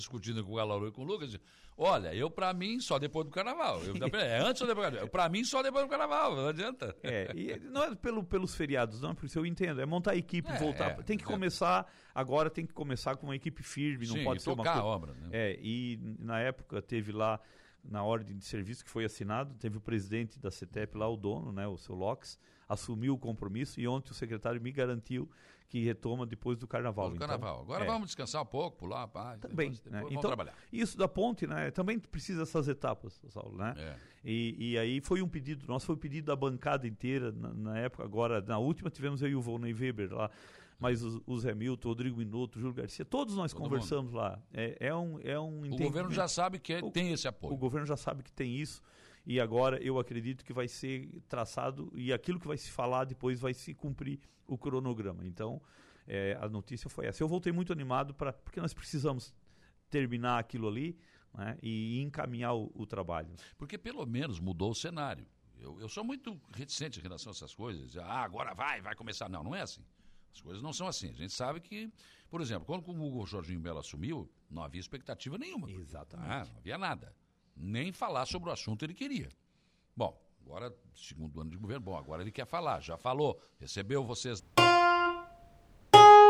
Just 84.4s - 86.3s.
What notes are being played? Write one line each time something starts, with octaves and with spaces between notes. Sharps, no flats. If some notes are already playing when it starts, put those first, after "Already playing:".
F4
G#4